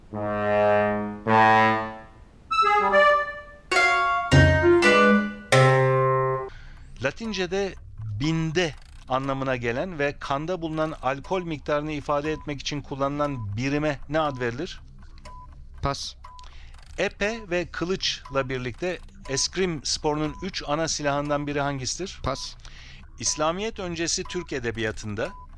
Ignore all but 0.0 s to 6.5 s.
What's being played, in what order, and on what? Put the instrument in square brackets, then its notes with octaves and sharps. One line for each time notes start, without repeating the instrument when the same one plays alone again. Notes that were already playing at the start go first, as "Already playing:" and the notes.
[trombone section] G#2
A2
[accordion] E6
G#4
G3
D5
[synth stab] F#4 [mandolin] C#5 F5
[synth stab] C2 F2 C#3 [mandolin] D#4
[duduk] F4
[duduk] G#3 [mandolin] D4 B4 D5
[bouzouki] C3